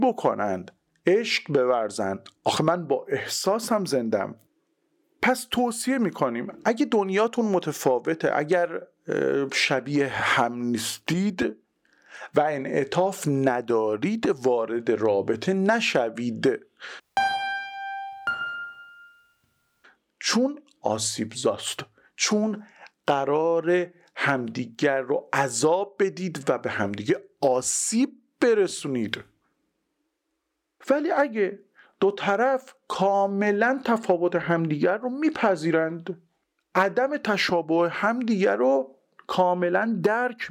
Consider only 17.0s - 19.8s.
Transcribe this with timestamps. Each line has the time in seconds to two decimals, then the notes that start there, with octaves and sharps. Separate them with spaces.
17.17 G5
18.27 F6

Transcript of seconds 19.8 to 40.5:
چون آسیب زاست. چون قرار همدیگر رو عذاب بدید و به همدیگه آسیب برسونید. ولی اگه دو طرف کاملا تفاوت همدیگر رو میپذیرند عدم تشابه همدیگر رو کاملا درک